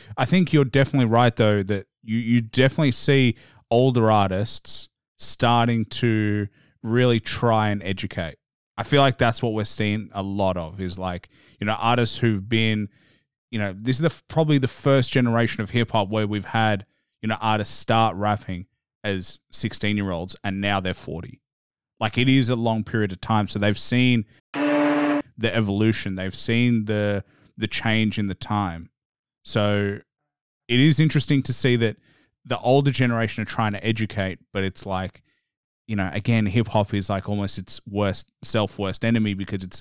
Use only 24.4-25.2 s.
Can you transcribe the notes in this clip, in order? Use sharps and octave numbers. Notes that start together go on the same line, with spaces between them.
C#3 D4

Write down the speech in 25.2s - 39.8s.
the evolution. They've seen the the change in the time. So it is interesting to see that the older generation are trying to educate but it's like you know again hip hop is like almost its worst self worst enemy because it's